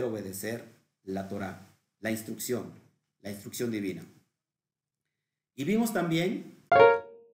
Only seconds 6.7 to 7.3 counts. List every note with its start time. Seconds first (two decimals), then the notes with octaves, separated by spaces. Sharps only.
6.72 F5
6.76 C#5
6.79 A#4